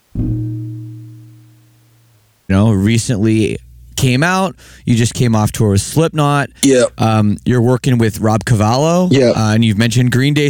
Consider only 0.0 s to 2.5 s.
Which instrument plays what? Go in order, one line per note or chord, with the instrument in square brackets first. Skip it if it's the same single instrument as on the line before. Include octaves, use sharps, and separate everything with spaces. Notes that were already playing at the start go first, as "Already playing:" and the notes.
[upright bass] A#2 D#4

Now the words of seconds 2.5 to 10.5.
know, recently came out. You just came off tour with Slipknot. Yeah. Um, you're working with Rob Cavallo. Yeah. Uh, and you've mentioned Green Day